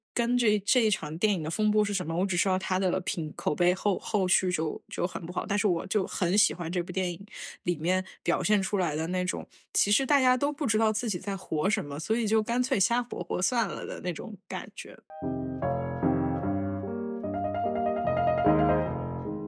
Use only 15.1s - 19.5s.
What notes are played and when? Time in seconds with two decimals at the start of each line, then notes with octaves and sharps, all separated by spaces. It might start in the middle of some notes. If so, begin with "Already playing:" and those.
Already playing: D#5 G5
15.22 F2 C3 D#3
15.62 F1 C#5 F5
16.02 F2 C3 D#3
16.43 G2
16.83 G3 A#3
17.23 G2 D#5
17.34 F5
17.44 D#5
17.54 F5
17.64 G3 A#3 D#5
17.75 F5
17.86 D#5
17.96 F5
18.04 F1 D#5
18.17 F5
18.27 D#5
18.38 F5
18.44 D#2 D#3 G#3 D#5
18.59 F5
18.69 C5 D#5
18.85 F1
19.25 D#3 G#3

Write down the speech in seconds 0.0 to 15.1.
跟这这一场电影的风波是什么？我只知道它的评口碑后后续就就很不好，但是我就很喜欢这部电影里面表现出来的那种，其实大家都不知道自己在活什么，所以就干脆瞎活活算了的那种感觉。